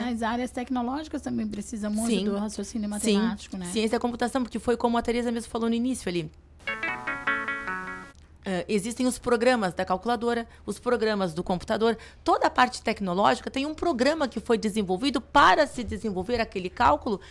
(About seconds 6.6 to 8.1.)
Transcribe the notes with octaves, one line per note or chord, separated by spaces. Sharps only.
A3 C#5
E4
B2 F#4
C#4 D#4
A3 C#4
C#4
F#3
C#4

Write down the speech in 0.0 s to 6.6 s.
nas áreas tecnológicas também precisa muito sim, do raciocínio matemático, sim. né? Ciência da computação, porque foi como a Teresa mesmo falou no início ali.